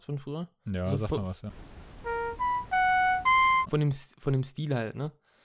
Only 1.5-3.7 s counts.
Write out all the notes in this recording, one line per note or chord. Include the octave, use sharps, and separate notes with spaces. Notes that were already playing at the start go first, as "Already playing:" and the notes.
A#4
B5
F#5
C6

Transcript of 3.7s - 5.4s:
Von dem, von dem Stil halt, ne?